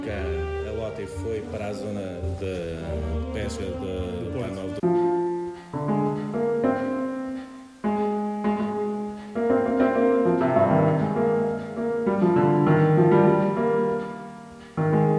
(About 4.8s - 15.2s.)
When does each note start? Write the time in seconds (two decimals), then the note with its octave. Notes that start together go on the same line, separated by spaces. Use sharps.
4.83 F3
5.73 D3
5.88 G#3
6.34 A#3
6.64 C4
7.84 G#3
8.44 G#3
8.60 G#3
9.35 A#3
9.50 C4
9.66 A#3
9.80 C4
9.95 A#3
10.25 F3
10.41 C3
10.56 G2
10.71 D#3
11.01 G#3
11.15 A#3
11.77 A#3
12.06 G3
12.21 F3
12.36 D3
12.67 D#3
12.97 F3
13.11 G3
13.26 G3
13.56 A#3
14.77 D#3
14.93 G#3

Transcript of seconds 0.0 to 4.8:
cá a lota e foi para a zona de pesca do, Porto.